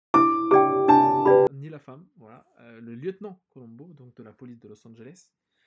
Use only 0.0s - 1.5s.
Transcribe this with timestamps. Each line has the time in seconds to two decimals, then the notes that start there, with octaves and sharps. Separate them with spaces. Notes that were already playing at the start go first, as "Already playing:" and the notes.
0.14 E4 D6
0.51 G4 D5 G5 D6
0.88 D4 A5
1.25 G4 B4 D5 B5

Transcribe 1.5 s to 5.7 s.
ni la femme, voilà. Euh, le lieutenant Colombo, donc de la police de Los Angeles.